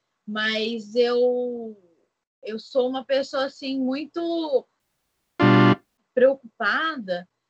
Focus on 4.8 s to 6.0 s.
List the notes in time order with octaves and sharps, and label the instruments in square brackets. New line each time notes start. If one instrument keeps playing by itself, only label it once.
[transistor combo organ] B2 G3 D4 F4